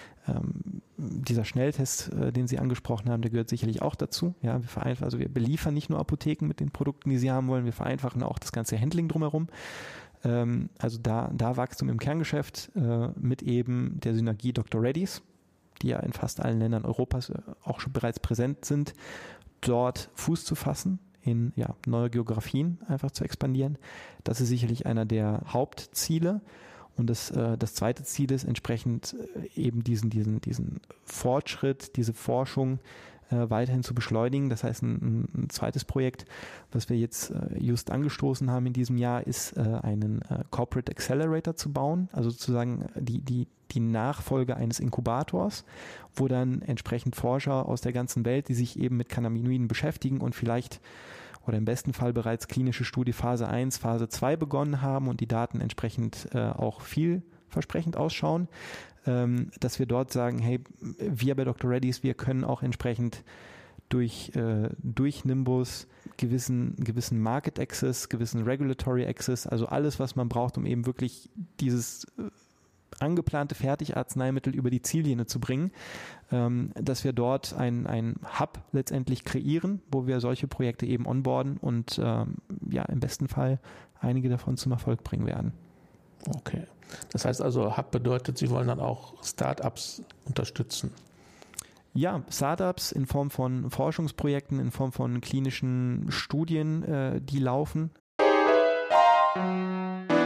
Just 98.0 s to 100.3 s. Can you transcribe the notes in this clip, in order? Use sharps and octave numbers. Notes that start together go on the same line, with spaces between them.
D#4 G4 G#4 C5 C#5
B4 E5
D#5 F5 G5 A#5 C6
F#3
E3 B3 D4